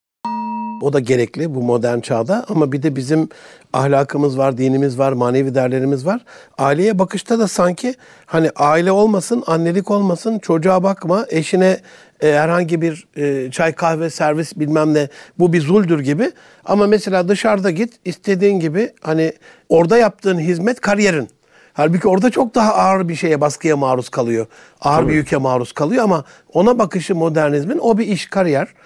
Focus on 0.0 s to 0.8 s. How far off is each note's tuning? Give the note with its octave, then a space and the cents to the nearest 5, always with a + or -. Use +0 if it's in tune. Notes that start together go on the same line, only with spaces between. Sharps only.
A3 +0 A#5 +30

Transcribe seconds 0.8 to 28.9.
O da gerekli bu modern çağda. Ama bir de bizim ahlakımız var, dinimiz var, manevi değerlerimiz var. Aileye bakışta da sanki hani aile olmasın, annelik olmasın, çocuğa bakma, eşine e, herhangi bir e, çay kahve servis bilmem ne bu bir zuldür gibi. Ama mesela dışarıda git istediğin gibi hani orada yaptığın hizmet kariyerin. Halbuki orada çok daha ağır bir şeye, baskıya maruz kalıyor. Ağır Tabii. bir yüke maruz kalıyor ama ona bakışı modernizmin o bir iş, kariyer.